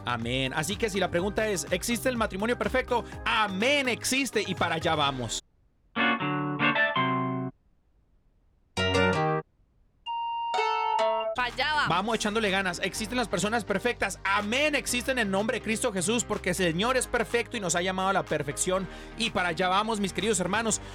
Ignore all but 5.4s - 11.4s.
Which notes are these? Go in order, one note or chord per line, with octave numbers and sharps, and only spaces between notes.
A#3 C#4 D4 F4 F#4
D3 F#3
D3 A#3 D4 F4 C5 C#5
D5 E5 A5
C3 F#3 C6
F#2 A#4 E5
F#3 D4 A#4 A5
D#3 A#3 G4
A#5
A4 F#5
A3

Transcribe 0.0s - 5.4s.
Amén. Así que si la pregunta es, ¿existe el matrimonio perfecto? Amén, existe y para allá vamos.